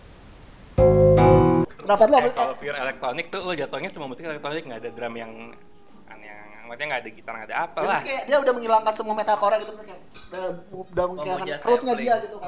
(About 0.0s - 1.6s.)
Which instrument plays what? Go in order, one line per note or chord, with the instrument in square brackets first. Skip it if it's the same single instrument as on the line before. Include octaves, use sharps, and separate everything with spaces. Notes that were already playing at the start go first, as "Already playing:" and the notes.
[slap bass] G#1 [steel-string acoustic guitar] D2 [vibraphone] C5
[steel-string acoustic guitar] B2 E3 F3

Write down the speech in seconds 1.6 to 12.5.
kenapa lu Eh, kalau pure elektronik tuh lo jatuhnya cuma musik elektronik nggak ada drum yang maksudnya nggak ada gitar nggak ada apa lah. kayak dia udah menghilangkan semua metalcore gitu kayak udah, udah menghilangkan rootnya dia gitu kan.